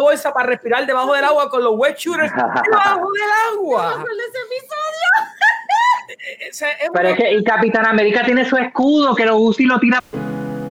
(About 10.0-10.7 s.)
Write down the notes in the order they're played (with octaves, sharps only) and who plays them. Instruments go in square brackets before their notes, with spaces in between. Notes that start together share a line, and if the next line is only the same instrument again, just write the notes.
[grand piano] C#3 E3 G#3 B3 B4